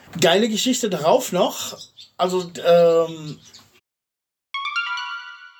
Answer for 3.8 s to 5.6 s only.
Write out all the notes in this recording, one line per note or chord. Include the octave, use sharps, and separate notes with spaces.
C#6
D6
F6
B5
F#6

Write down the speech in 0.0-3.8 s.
geile Geschichte darauf noch. Also ähm,